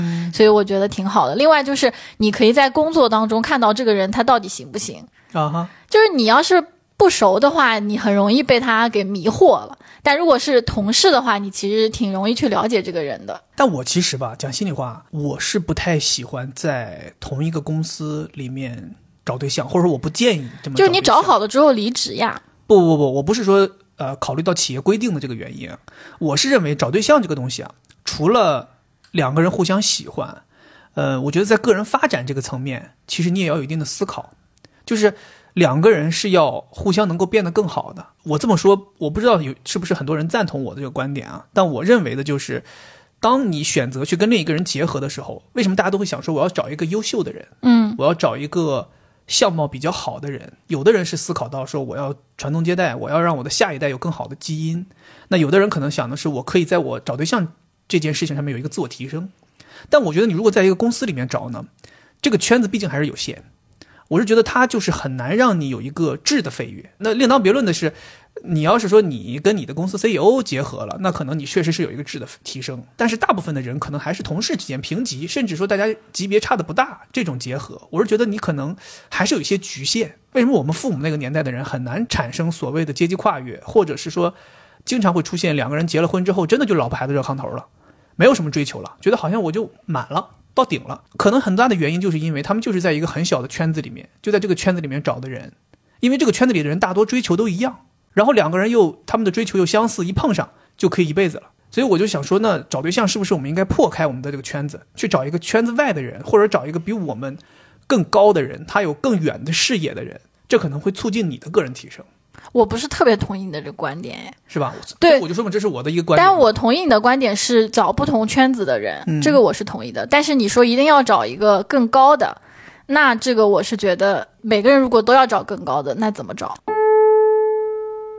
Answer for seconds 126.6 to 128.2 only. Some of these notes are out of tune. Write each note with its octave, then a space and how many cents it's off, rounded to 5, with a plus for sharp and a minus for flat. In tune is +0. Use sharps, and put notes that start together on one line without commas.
A4 -30